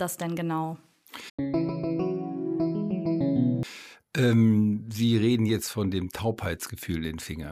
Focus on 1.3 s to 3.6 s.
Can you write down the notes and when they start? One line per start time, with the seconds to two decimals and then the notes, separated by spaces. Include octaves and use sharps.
1.39 C#3 C#4
1.54 E3 E4
1.69 E3 E4
1.83 E3 E4
1.99 F#3 F#4
2.60 E3 E4
2.75 G#3
2.91 F#3
3.05 E3 E4
3.21 C#3 C#4
3.36 B2 B3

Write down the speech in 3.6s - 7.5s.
Ähm, Sie reden jetzt von dem Taubheitsgefühl in den Fingern.